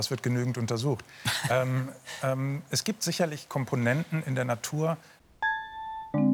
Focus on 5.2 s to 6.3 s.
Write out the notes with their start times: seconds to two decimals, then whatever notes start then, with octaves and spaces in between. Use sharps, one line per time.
5.42 A5 G#6
6.14 D3 G#3 C4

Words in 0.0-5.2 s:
Was wird genügend untersucht? ähm, ähm, es gibt sicherlich Komponenten in der Natur,